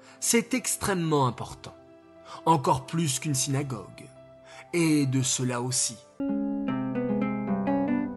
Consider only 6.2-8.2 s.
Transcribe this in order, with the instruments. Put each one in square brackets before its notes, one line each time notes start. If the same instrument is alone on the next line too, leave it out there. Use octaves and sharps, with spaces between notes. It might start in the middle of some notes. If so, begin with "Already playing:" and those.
Already playing: [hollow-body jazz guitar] C#4
[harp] G#3
[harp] C3 [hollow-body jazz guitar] C4
[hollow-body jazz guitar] B3
[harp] G#3
[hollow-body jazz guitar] C4
[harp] G2
[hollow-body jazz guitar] C#4
[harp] B3 [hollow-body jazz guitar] D4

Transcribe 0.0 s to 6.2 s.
c'est extrêmement important, encore plus qu'une synagogue. Et de cela aussi,